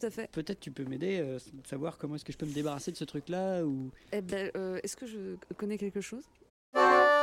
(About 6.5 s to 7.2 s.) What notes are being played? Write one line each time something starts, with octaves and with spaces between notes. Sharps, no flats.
C4 F#4 A4 D5
C5
D4 D5